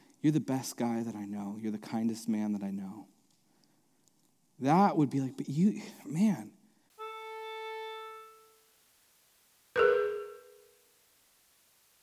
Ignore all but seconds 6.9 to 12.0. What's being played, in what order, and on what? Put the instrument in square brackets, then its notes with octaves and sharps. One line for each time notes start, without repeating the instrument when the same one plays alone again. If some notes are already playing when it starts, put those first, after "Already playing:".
[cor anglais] A4
[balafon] G#4 A#4 B4